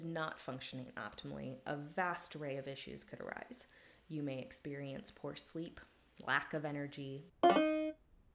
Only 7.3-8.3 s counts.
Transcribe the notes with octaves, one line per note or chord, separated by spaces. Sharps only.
F4
G3
D#4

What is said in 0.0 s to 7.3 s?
not functioning optimally, a vast array of issues could arise. You may experience poor sleep, lack of energy,